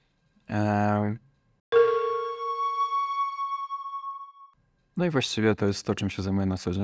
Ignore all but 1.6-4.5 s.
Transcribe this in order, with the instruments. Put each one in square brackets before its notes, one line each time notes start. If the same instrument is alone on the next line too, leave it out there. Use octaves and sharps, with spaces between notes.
[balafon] A4 A#4 [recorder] C#6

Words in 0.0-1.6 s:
E,